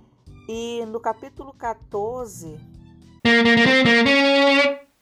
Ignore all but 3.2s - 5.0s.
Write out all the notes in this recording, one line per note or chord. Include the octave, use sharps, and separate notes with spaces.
A#3
A#3
A#3
C4
A#3
C#4